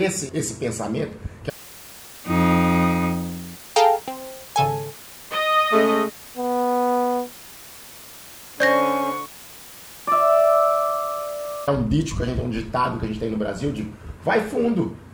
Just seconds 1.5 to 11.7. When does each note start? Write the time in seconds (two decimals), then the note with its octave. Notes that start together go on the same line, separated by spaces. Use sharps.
2.28 F2 D#4
3.76 G#4 A4 F5 G5 A5 A#5
4.08 C4
4.56 G#1 C#3 A4 G#5
5.32 D#5
5.72 C#3 G#3 A3
6.37 B3
8.60 D3 C#4 C5 D5 C#6 G6 A#6
10.07 D5 E5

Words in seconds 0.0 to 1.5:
esse, esse pensamento, que